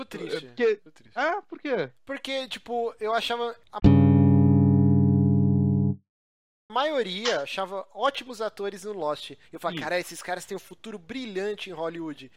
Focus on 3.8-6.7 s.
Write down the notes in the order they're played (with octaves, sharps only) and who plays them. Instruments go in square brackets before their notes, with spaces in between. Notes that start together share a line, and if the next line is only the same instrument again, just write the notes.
[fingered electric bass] G2 C#3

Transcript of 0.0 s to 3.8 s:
triste. Porque... Fico triste. É, por quê? Porque, tipo, eu achava. A